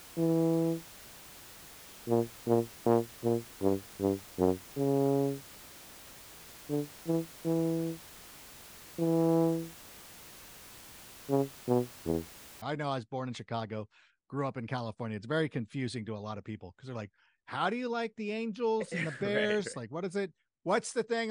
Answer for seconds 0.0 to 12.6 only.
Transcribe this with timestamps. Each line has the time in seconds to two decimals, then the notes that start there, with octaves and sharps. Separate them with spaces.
0.17 E3
2.08 A#2
2.47 A#2
2.86 A#2
3.24 A#2
3.62 G2
4.00 G2
4.39 F#2
4.77 C#3
6.69 D3
7.07 E3
7.45 E3
8.99 E3
11.29 C#3
11.68 B2
12.06 E2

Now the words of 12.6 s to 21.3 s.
I know I was born in Chicago, grew up in California. It's very confusing to a lot of people because they're like, how do you like the Angels and the Bears? right, right. Like, what is it? What's the thing?